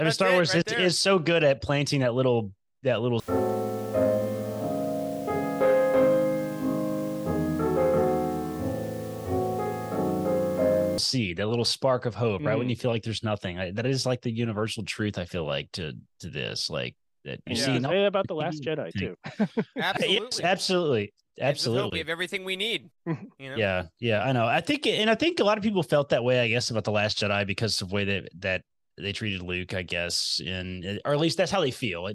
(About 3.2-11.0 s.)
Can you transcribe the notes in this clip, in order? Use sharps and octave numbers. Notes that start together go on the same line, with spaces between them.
A2 G#3 C4 F#4 A4
A2 G#3 C4 C5 D#5
C#3 E3 G#3
C#3 E3 G#3 G#4
G#4 C5
C3 D#3 G#3 G#4 C5
C3 D#3 G#3
E2 D#3 G#3 G#4
F#4 A4
G#4 C5
E2 D#3 G#3 F#4 A4
A2 E3 C4
A2 E3 C4 F#4
G#4
F#2 D#3 G#3 C4 F#4 A4
G#4 C5
F#2 D#3 G#3 C4 C5 D#5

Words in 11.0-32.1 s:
seed, that little spark of hope, mm. right? When mm. you feel like there's nothing, I, that is like the universal truth. I feel like to to this, like that you yeah. see say about the Last Jedi too. absolutely, absolutely, absolutely. We have everything we need. You know? Yeah, yeah, I know. I think, and I think a lot of people felt that way. I guess about the Last Jedi because of the way that that they treated Luke, I guess, and or at least that's how they feel.